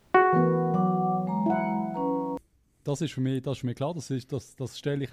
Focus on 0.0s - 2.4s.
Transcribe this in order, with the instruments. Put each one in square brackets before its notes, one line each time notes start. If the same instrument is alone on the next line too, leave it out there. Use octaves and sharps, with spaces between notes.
[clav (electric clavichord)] F#4 [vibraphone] G#4
[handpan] E3 B3 [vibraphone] A3 A#4
[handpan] F#3 [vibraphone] F#5 D6
[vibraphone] G#3 A#5
[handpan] E4 F#5
[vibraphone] C#4 B4 A#5